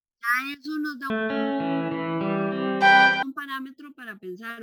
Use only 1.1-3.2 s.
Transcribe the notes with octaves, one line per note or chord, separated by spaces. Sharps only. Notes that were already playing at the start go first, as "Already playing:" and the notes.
Already playing: A3
C#4
E3
E3
G3
C4
B4 G5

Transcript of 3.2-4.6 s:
un parámetro para pensar,